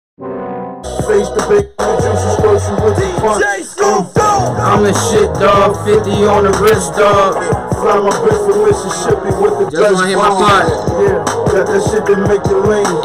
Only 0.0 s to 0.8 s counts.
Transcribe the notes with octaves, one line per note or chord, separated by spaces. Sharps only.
F#2 C3 F#3 G3 B3 C4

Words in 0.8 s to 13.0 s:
Face the big juicy squishy with the punch. I'm the shit dog, 50 on the wrist dog. Fly my bitch from Mississippi with the Just wanna hit my part. Yeah, got that shit that make you lean.